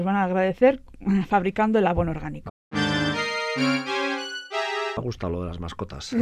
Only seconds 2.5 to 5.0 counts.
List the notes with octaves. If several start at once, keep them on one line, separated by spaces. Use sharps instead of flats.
D#2 G#2 D3 D4 G6 A6
A#4 D#5 C7
C#3 C4 C#5 F6 D7
C#4 G4 C5 G#5
F#6
G4 G#4 E5 A#5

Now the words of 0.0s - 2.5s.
van a agradecer fabricando el abono orgánico.